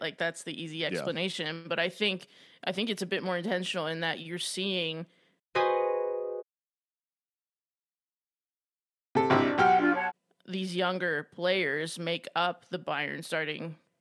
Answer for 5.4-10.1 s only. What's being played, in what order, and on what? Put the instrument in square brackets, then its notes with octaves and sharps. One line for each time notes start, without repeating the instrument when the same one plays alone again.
[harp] F#4 G#4 B4 C5 D#5
[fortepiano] C3 A4
[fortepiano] G#1 C3 E4 [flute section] D4
[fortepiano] B1 G4 F6 [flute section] F#5
[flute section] D4 F4
C#5 F#5 A5